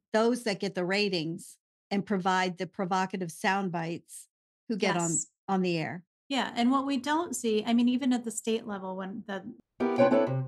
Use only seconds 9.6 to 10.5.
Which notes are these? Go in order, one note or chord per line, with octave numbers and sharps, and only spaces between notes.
B3 E4 G4 A#4
D4 F4 B4 C#5 G5
C4 D4 E4 A4 B4 C#5
C3